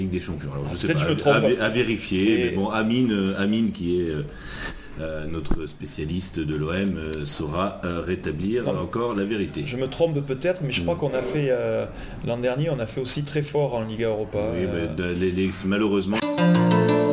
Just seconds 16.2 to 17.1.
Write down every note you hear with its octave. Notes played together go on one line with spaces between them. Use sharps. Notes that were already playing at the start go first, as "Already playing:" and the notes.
D4
F3
A#2
A3
D4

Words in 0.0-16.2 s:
Ligue des Champions. Alors je sais pas, à, vé- à vérifier. Et- Mais bon, Amine, Amine qui est euh, notre spécialiste de l'OM euh, saura euh, rétablir Non. encore la vérité. Je me trompe peut-être, mais je Mm. crois qu'on a fait l'an dernier, on a fait aussi très fort en Liga Europa. Oui, les- les- malheureusement,